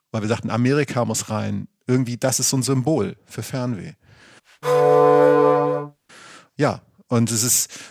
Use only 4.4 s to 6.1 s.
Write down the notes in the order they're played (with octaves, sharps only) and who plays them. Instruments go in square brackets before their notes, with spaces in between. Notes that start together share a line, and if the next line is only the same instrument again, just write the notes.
[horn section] D3 [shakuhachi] B4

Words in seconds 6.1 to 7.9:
Ja, und es ist,